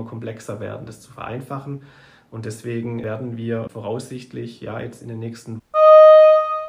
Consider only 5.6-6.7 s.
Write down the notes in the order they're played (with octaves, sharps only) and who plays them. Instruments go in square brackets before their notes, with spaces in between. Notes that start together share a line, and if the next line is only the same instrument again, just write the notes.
[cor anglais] D#5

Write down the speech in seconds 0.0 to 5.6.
komplexer werden, das zu vereinfachen. Und deswegen werden wir voraussichtlich ja jetzt in den nächsten